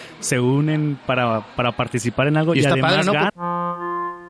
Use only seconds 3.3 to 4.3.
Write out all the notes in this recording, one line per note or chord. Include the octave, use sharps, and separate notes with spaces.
F3
F4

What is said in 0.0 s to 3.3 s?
se unen para, para participar en algo y, Y está además padre, ¿no?